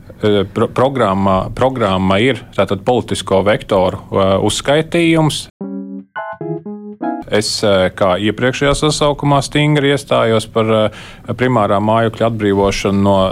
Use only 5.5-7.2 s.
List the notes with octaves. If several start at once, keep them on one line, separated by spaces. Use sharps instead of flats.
G3 C#4
E5 G#5 A5 C6 F#6
D#3 E3 E4 F4 G#4
G#3 G#4
B3 C#4 D#4 E4 F5 G#5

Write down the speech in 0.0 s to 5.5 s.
Eh, Pro programma, programma ir tātad politisko vektoru uh, uzskaitījums.